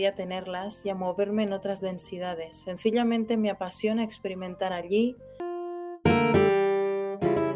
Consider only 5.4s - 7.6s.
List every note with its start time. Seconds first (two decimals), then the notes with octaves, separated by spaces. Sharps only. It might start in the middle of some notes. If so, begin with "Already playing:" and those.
Already playing: F4
6.05 D3 F3 A#3 A#4
6.10 A3
6.34 G3 G4
7.21 C#3 G3 C#4 E4 F4
7.36 E4